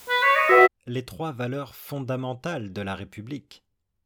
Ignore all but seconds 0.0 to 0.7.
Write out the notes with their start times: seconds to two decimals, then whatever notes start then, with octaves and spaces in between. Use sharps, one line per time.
0.09 B4
0.23 C#5
0.36 D#5
0.49 F#4 B4 E5 F#5